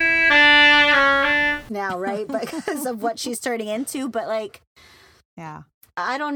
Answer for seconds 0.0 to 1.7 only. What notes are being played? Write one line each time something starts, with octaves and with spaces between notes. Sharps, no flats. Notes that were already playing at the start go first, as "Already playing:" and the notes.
Already playing: E4
D4
C#4
D4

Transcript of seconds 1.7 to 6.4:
now, right? because of what she's turning into. But like Yeah. I don't